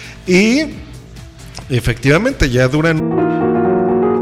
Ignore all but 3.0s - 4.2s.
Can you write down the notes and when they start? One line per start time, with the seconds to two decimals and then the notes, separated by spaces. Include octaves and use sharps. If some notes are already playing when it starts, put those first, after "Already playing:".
Already playing: E3 A#3
3.11 F#4
3.18 D#4 F4
3.41 A#3 F#4
3.55 F4
3.65 F#3 F#4
3.89 A#3 F#4
4.02 G#4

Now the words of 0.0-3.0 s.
Y efectivamente ya duran